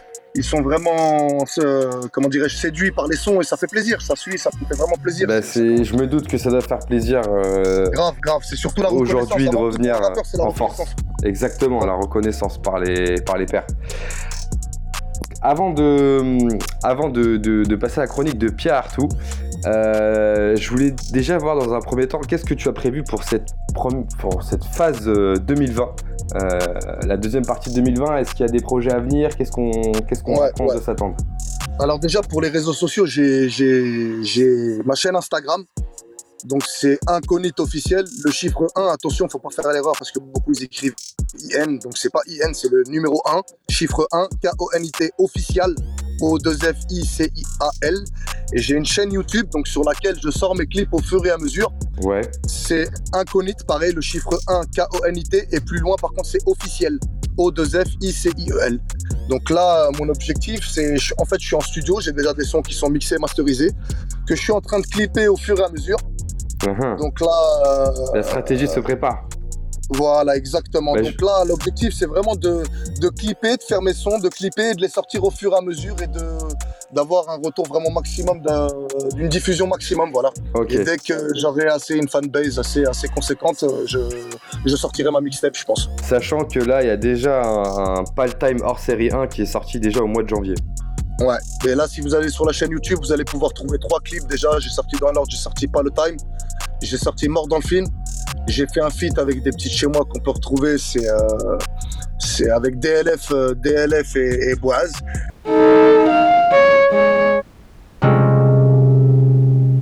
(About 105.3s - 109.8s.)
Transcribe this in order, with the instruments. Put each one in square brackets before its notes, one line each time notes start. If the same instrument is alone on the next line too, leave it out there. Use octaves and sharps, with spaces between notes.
[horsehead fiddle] D#4 A4
F5
C#5
G#3 C#5
[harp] C3 G3 G#3 C#4 F4 A4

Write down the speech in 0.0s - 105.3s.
ils sont vraiment, euh, comment dirais-je, séduits par les sons et ça fait plaisir. Ça suit, ça me fait vraiment plaisir. Bah, c'est, je me doute que ça doit faire plaisir euh, Grave, grave. C'est surtout la aujourd'hui de revenir la en force. Exactement, la reconnaissance par les, par les pairs. Avant de, avant de, de- de passer à la chronique de Pierre Artout, je voulais déjà voir dans un premier temps qu'est-ce que tu as prévu pour cette, prom- pour cette phase euh, 2020, euh, la deuxième partie de 2020. Est-ce qu'il y a des projets à venir? Qu'est-ce qu'on qu'est-ce qu'on Ouais, pense ouais. de s'attendre? Alors déjà pour les réseaux sociaux, j'ai- j'ai j'ai ma chaîne Instagram. Donc c'est Incognito officiel. Le chiffre 1, attention, faut pas faire l'erreur parce que beaucoup ils écrivent IN. Donc c'est pas IN, c'est le numéro 1. Chiffre 1, K-O-N-I-T officiel. O-2-F-I-C-I-A-L. Et j'ai une chaîne YouTube donc sur laquelle je sors mes clips au fur et à mesure. Ouais, C'est Incognito, pareil, le chiffre 1, K-O-N-I-T. Et plus loin, par contre, c'est officiel. O-2-F-I-C-I-E-L. Donc là, mon objectif, c'est. En fait, je suis en studio, j'ai déjà des sons qui sont mixés, masterisés, que je suis en train de clipper au fur et à mesure. uhum. Donc là. euh, la stratégie se prépare. Voilà, exactement. Bah, Donc là, l'objectif, c'est vraiment de, de clipper, de faire mes sons, de clipper et de les sortir au fur et à mesure et de d'avoir un retour vraiment maximum, d'un- d'une diffusion maximum, voilà. Et dès que j'aurai assez une fanbase assez, assez conséquente, euh, je, je sortirai ma mixtape, je pense. sachant que là, il y a déjà un, un Pal-Time hors série 1 qui est sorti déjà au mois de janvier. Ouais. Et là, si vous allez sur la chaîne YouTube, vous allez pouvoir trouver trois clips déjà. J'ai sorti dans l'ordre, j'ai sorti pas le time. J'ai sorti Mort dans le film. J'ai fait un feat avec des petites chez moi qu'on peut retrouver. C'est euh, c'est avec DLF, euh, DLF et, et Boaz.